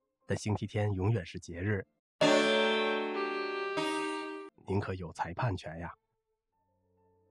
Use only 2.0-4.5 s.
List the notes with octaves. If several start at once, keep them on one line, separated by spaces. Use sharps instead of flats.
F#3 A3 D4 D#5 G5
G4
D#4